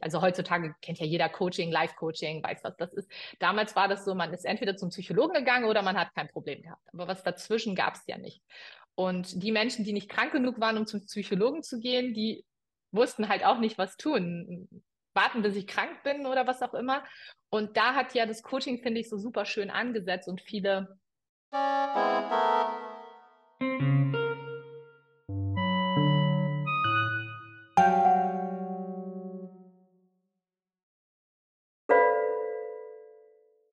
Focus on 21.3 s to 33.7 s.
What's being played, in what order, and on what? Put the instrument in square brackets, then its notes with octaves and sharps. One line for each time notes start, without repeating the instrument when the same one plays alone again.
[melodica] C#4 D5
G#3 B3 C4 E4
A3 B3 A#4 E5
[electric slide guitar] C4
C#3
A#4
[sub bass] G2
[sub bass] F#3 [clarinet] B5
[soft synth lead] D3
[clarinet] D#6
[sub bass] A2 [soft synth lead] F#6
[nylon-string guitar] F#3 G3 F5 [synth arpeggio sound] G5
[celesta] F#5
[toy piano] A4 B4 C5 D5 F5 B5